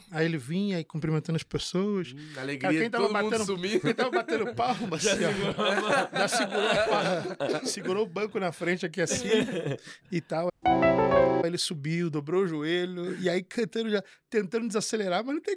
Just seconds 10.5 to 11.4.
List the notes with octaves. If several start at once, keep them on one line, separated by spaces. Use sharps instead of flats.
C3 F#3 C4 E4 F#5
E5
A4
C#5
C5